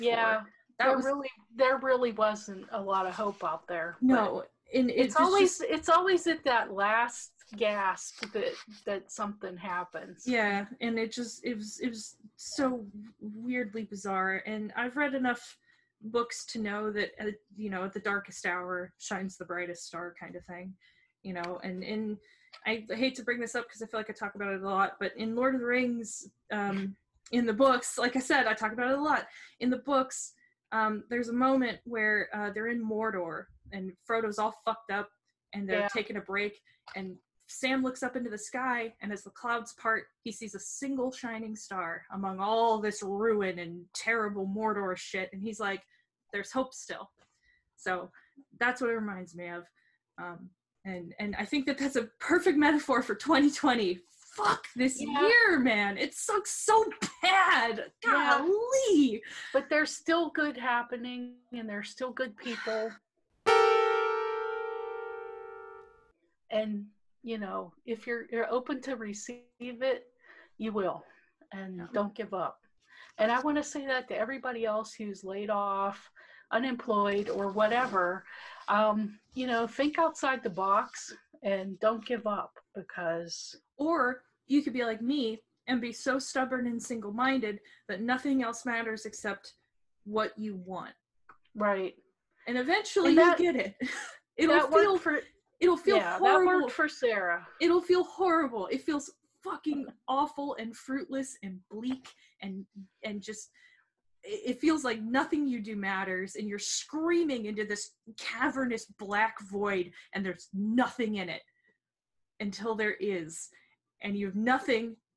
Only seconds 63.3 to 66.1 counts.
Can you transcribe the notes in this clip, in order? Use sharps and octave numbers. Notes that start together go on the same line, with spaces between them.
G4 A4 A#4 G5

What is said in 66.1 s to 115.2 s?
And, you know, if you're you're open to receive it, you will. And yeah. don't give up. And I want to say that to everybody else who's laid off, unemployed, or whatever. Um, you know, think outside the box and don't give up because. Or you could be like me and be so stubborn and single minded that nothing else matters except what you want. Right. And eventually and that, you get it. it'll feel for it'll feel yeah, horrible. That worked for Sarah. It'll feel horrible. It feels fucking awful and fruitless and bleak and and just it feels like nothing you do matters and you're screaming into this cavernous black void and there's nothing in it until there is and you have nothing